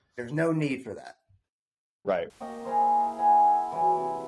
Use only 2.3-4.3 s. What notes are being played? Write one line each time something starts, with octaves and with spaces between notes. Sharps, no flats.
A#3 D#5 G5 C#6
E4 G#4 A#4 C5
B4 E5 F#5 G#5
E3 F#3 B4
C3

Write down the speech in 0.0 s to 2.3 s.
There's no need for that. Right.